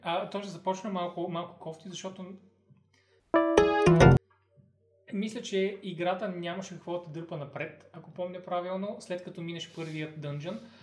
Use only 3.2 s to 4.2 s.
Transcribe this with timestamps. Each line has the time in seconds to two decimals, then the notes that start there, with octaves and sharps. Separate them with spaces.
3.34 E4 D5
3.58 G#4 A4
3.87 E3 F4
4.01 F1 F3 A#3 F#5 A5 F6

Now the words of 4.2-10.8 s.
мисля, че играта нямаше какво да дърпа напред, ако помня правилно, след като минеш първият дънжън,